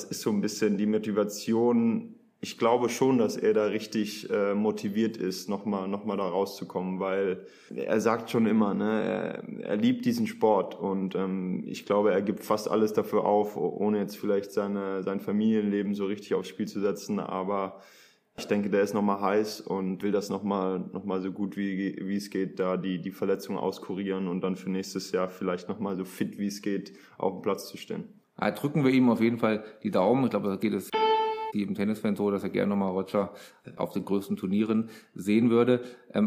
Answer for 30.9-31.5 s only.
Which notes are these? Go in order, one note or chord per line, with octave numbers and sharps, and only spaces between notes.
A4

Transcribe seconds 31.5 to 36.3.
jedem Tennisfan so, dass er gerne nochmal Roger auf den größten Turnieren sehen würde. Ähm,